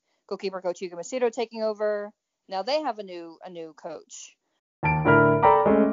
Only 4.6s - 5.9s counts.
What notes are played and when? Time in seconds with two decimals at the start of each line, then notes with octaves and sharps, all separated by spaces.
4.83 D#2 A5 D7
5.05 A2 D3 E4 A#4 B5 F6
5.43 A4 D5 G5 A#5 B5 D6
5.66 G#3 A3 C#4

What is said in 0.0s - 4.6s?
goalkeeper coach Hugo Macedo taking over. Now they have a new a new coach.